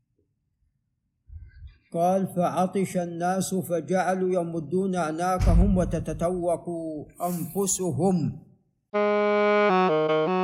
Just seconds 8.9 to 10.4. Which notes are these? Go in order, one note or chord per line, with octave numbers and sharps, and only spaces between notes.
G#3
F#3
D#3
D#3
F#3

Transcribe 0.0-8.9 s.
قال فعطش الناس فجعلوا يمدون أعناقهم وتتتوق أنفسهم